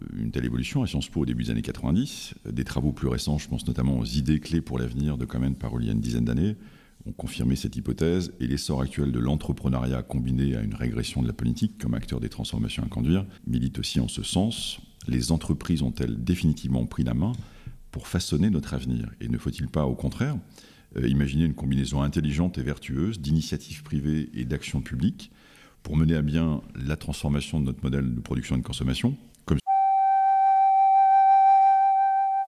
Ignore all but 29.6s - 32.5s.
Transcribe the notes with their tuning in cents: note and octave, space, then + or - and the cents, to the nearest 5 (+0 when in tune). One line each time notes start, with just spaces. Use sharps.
G5 -15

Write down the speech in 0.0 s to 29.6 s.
une telle évolution à Sciences Po au début des années 90. Des travaux plus récents, je pense notamment aux idées clés pour l'avenir de Comen par il y a une dizaine d'années, ont confirmé cette hypothèse et l'essor actuel de l'entrepreneuriat combiné à une régression de la politique comme acteur des transformations à conduire milite aussi en ce sens. Les entreprises ont-elles définitivement pris la main pour façonner notre avenir? Et ne faut-il pas, au contraire, euh, imaginer une combinaison intelligente et vertueuse d'initiatives privées et d'actions publiques pour mener à bien la transformation de notre modèle de production et de consommation, comme